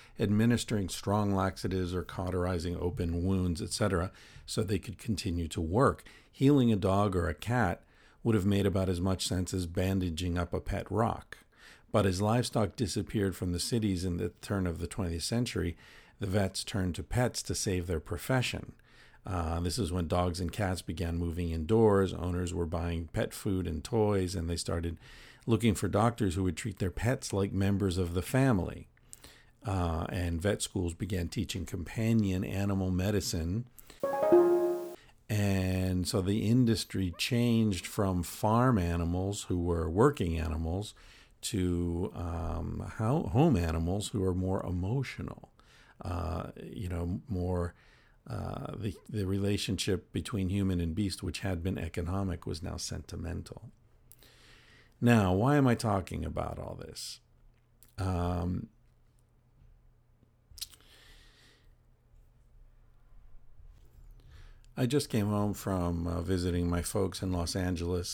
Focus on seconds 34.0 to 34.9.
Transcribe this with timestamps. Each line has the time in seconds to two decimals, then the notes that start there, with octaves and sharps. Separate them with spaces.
34.04 C#5
34.13 G#5
34.23 D#5
34.32 F4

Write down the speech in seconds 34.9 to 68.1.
And so the industry changed from farm animals who were working animals to um, home animals who are more emotional, uh, you know, more. Uh, the the relationship between human and beast, which had been economic, was now sentimental. Now, why am I talking about all this? Um, I just came home from uh, visiting my folks in Los Angeles.